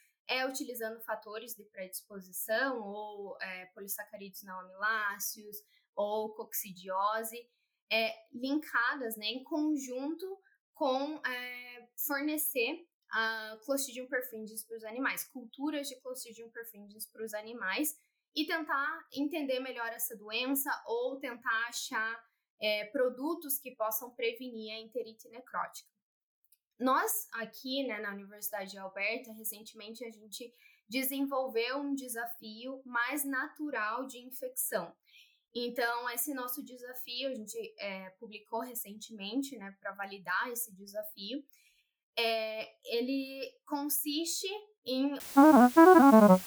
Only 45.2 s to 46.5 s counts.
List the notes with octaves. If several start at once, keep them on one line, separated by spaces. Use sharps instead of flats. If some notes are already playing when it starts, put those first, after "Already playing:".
C#4
D#4
C#4
A3
B3
E4
F#4
E4
B3
C#4
A3
G#3
F#3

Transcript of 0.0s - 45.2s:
é utilizando fatores de predisposição, ou é, polissacarídeos não amiláceos, ou coccidiose, é, linkadas né, em conjunto com é, fornecer a Clostridium perfringens para os animais, culturas de Clostridium perfringens para os animais, e tentar entender melhor essa doença ou tentar achar é, produtos que possam prevenir a enterite necrótica. Nós, aqui né, na Universidade de Alberta, recentemente a gente desenvolveu um desafio mais natural de infecção. Então, esse nosso desafio, a gente é, publicou recentemente, né, para validar esse desafio, é, ele consiste em